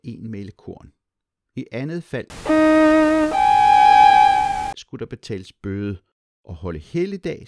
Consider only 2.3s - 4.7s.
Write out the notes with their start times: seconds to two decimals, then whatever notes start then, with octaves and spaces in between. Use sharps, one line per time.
2.47 D#4
3.34 G5 G#5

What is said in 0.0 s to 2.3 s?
en mæle korn. I andet fald